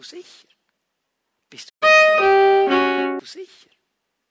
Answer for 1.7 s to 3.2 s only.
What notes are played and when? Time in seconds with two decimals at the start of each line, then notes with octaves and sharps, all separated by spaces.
1.83 D#5 D#6
2.20 G4
2.68 C#4 F#4